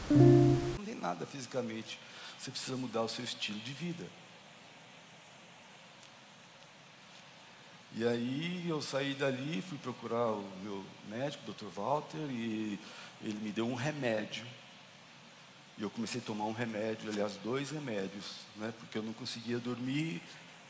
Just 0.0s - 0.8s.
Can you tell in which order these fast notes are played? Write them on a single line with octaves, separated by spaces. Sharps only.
D4 C3 F4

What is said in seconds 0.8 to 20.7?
não tem nada fisicamente você precisa mudar o seu estilo de vida. E aí eu saí dali, fui procurar o meu médico, o Dr. Walter, e ele me deu um remédio. E eu comecei a tomar um remédio, aliás, dois remédios, né, porque eu não conseguia dormir,